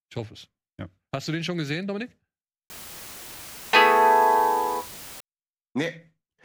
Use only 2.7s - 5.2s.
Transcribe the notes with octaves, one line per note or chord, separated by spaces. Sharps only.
A3 B3 E4 G#4